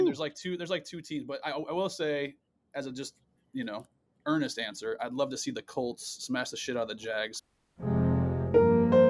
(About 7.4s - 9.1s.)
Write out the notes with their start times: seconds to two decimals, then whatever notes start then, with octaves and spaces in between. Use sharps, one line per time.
7.80 F1 F2 C3 F3 G#3
8.54 G2 F3 A#3 A#4
8.92 C5